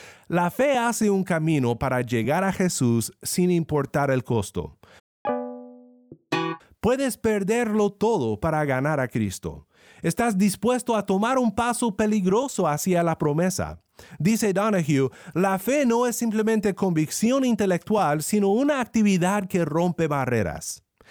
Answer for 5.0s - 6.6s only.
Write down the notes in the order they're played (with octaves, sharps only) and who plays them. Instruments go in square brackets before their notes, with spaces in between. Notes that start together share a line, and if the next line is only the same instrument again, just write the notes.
[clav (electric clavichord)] B3 D5 G#5
[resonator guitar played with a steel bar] E3 F#4 G#5